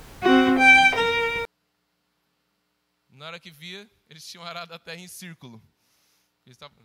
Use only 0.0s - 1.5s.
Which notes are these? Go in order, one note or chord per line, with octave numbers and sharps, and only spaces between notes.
C4 F#4
G5
A#4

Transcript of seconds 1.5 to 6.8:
Na hora que via, eles tinham arado a terra em círculo. Eles tavam...